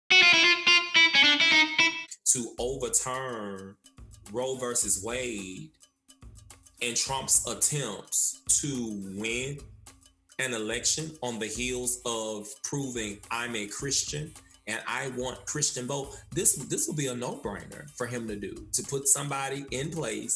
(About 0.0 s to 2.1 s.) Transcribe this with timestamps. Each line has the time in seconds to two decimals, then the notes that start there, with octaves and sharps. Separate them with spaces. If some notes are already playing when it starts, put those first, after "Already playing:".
0.11 F#4
0.22 F4
0.33 E4
0.44 F4
0.68 F4
0.96 E4
1.15 C#4
1.24 D4
1.41 E4
1.52 D#4
1.80 E4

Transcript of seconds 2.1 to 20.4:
to overturn Roe versus Wade and Trump's attempts to win an election on the heels of proving I'm a Christian and I want Christian vote. This this will be a no-brainer for him to do to put somebody in place